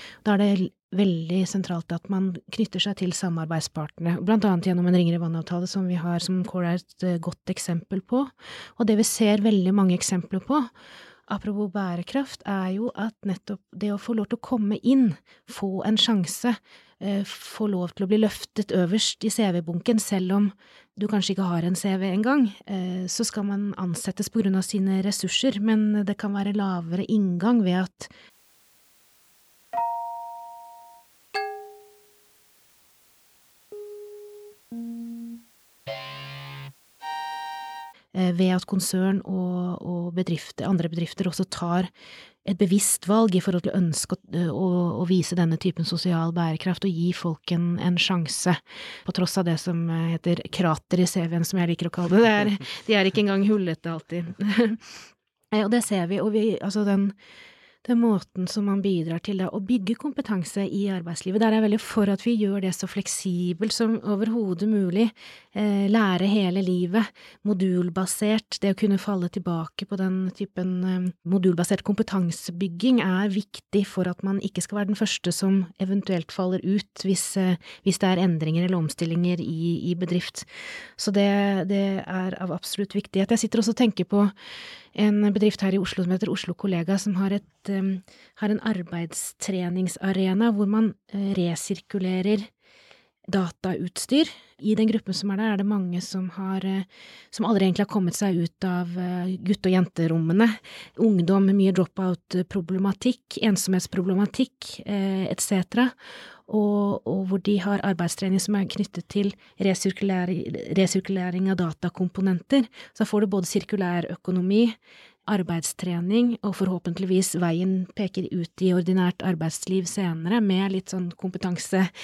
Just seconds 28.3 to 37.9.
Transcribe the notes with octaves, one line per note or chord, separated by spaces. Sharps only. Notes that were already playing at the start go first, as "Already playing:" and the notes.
F5 A#5
G#4 G5 G#6
G#4
A#3
C#3 C#5 E5 G5 C6
G5 A#5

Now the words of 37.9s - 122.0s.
ved at konsern og, og bedrifter, andre bedrifter også tar et bevisst valg i forhold til å ønske å, å, å, vise denne typen sosial bærekraft og gi folk en, en, sjanse, på tross av det som heter krater i CV-en, som jeg liker å kalle det. det er, de er ikke engang hullete alltid. og det ser vi, og vi, altså den den måten som man bidrar til da, å bygge kompetanse i arbeidslivet. Der er jeg veldig for at vi gjør det så fleksibelt som overhodet mulig. Eh, lære hele livet. Modulbasert. Det å kunne falle tilbake på den typen eh, modulbasert kompetansebygging er viktig for at man ikke skal være den første som eventuelt faller ut hvis, eh, hvis det er endringer eller omstillinger i, i bedrift. Så det, det er av absolutt viktighet. Jeg sitter også og tenker på en bedrift her i Oslo som heter Oslo Kollega, som har, et, um, har en arbeidstreningsarena hvor man uh, resirkulerer datautstyr. I den gruppen som er der, er det mange som har uh, som aldri egentlig har kommet seg ut av uh, gutte- og jenterommene. Ungdom med mye drop-out-problematikk, ensomhetsproblematikk etc og, og, hvor de har arbeidstrening som er knyttet til resirkulering, resirkulering av datakomponenter. Så får du både sirkulær økonomi, arbeidstrening, og forhåpentligvis veien peker ut i ordinært arbeidsliv senere, med litt sånn kompetanse